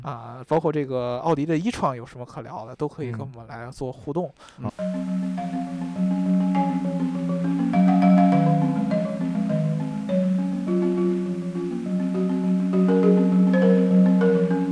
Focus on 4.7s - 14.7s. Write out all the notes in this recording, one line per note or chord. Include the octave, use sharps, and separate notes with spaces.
F#3 D#5
C4
F#3
C4
F3 F5
C4
F3
C4
F#3
C#4
F#3
C#4
F3 G#5
C4
F3
C4
F3
F3
C#4
A#3
F#3 F5
C#4 F#5
F#3 F5
C#4 F5
D#3 F5
D#3
C4
G#3
F3 D#5
F3
C4
G#3
D#3 D#5
D#3
C4
G#3
F#3 C#5
F#3
C#4
A#3
F#3 F4
C4 F4
F#3 F4
C4
F3
F3
C#4 F4
A#3
F#3
C4
F#3 F#4
C4
F#3
C#4
F#3 F#4
C#4 A#4
F#3 G#4
C4
F#3
C4
C5
F#3 A#4
C4
F#3
C4
F3 A#4
F3
C#4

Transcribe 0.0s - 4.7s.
啊，包括这个奥迪的一创有什么可聊的，都可以跟嗯。我们来做互动，嗯。